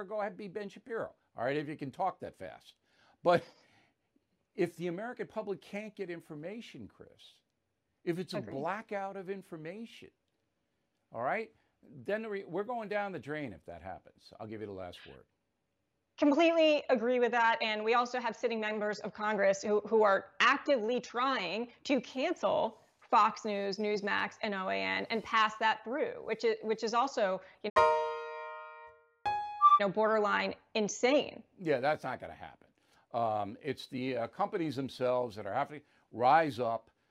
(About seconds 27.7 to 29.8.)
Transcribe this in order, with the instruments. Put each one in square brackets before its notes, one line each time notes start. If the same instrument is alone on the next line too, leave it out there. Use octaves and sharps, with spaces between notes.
[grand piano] A#4 D#5 C6
G#5
[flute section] D6